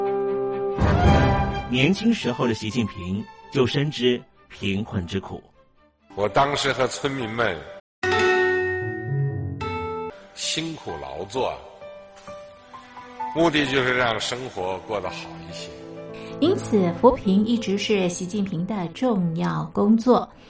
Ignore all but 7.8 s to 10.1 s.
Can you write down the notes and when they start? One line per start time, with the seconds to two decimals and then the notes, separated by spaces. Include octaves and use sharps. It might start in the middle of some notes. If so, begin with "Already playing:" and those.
8.03 F#2 F#4
8.12 A4
8.19 F#4
8.81 A2
9.08 C#3
9.29 A2
9.35 F#2
9.61 E2 A4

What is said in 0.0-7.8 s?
年轻时候的习近平就深知贫困之苦。我当时和村民们